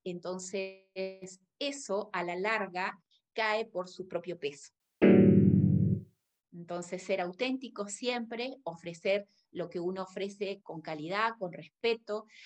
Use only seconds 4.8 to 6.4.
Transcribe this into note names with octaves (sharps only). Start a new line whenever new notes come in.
G2 A#2 D3 E3 F#3 G3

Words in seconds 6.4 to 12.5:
Entonces, ser auténtico siempre, ofrecer lo que uno ofrece con calidad, con respeto,